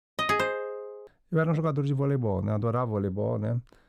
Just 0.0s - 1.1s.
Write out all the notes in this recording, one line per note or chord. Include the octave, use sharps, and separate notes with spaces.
D#5
G#4
C5